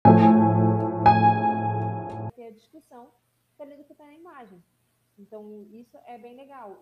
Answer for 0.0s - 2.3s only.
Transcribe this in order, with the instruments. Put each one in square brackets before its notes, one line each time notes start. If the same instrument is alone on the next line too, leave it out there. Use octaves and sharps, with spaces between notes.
[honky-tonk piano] A2 F3 A3 G#5
G#5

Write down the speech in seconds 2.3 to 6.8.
ter a descrição do que está na imagem. Então, isso é bem legal.